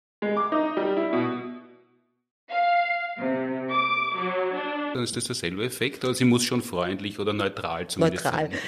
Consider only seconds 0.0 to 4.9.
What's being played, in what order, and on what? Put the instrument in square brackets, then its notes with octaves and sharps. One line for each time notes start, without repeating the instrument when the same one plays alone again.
[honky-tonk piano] G#3
D6
D#4
G3
E4
B2
[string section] F5
C3
D6
F#3
D4